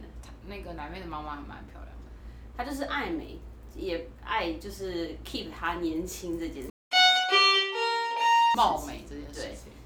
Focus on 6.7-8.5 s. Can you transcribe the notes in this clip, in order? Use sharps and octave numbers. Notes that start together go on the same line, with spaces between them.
F#5
G4
A#4
A#5